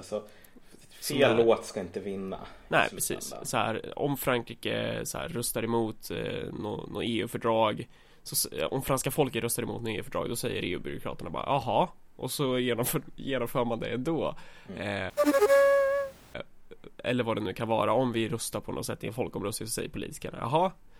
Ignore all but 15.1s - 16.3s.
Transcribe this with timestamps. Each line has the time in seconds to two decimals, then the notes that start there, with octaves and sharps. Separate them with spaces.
15.18 D5
15.25 D4
15.33 C#5
15.40 G#4
15.48 C#5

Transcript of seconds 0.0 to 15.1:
Alltså, fel är- låt ska inte vinna. Nej i precis, så här, om Frankrike så här, röstar emot eh, något nå EU-fördrag så, Om franska folket röstar emot något EU-fördrag då säger EU-byråkraterna bara jaha Och så genomför, genomför man det ändå Mm.